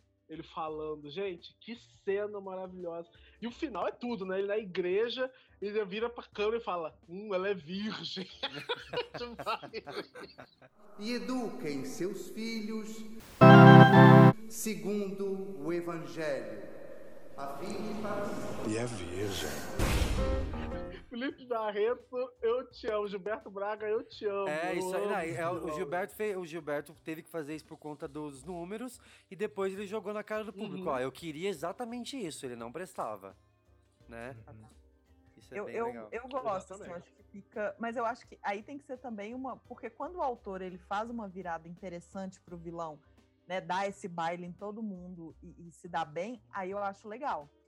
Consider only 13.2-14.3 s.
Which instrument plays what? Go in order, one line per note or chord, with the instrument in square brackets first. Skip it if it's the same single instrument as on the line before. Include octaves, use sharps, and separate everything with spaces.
[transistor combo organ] C3 E3 G3 E5
G5
F5
G5
G5
C3 E3 G3 A5